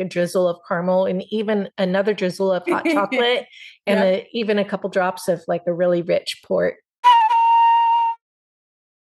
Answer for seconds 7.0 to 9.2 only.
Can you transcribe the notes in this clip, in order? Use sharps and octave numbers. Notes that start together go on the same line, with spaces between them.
B5
A#5
A5
B5
A#5